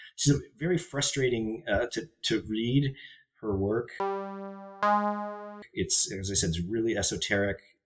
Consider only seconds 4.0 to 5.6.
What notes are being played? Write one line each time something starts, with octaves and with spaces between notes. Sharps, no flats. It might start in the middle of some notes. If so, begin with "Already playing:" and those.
Already playing: G3
G#3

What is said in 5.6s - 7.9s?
It's as I said, it's really esoteric